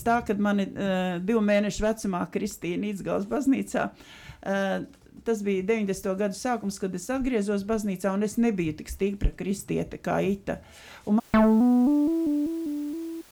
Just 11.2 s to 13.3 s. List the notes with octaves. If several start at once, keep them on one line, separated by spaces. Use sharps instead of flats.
A3
B3
D4
E4
D4
E4
D4
E4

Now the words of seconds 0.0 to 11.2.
tā, kad mani uh, divu mēnešu vecumā Kristīna Īsgals baznīcā, uh, tas bija 90. gadu sākums, kad es atgriezos baznīcā, un es nebiju tik stipra kristiete kā Ita. Un